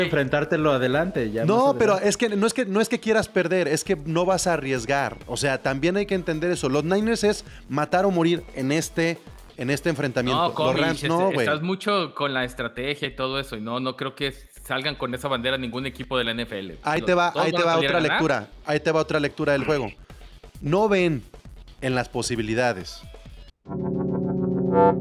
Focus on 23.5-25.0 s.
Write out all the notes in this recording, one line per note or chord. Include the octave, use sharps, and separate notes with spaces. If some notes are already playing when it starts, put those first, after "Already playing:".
D2 G2 C3 F#3
G2
F#2
G2
G2
F#2
F#2
G2